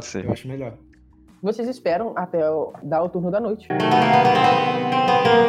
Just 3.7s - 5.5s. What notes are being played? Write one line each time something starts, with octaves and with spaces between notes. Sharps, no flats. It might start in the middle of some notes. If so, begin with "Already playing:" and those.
Already playing: C3 D#3 F#3
A3
B3
A#3
B3
B3
C4
B3
C4
B3
A#3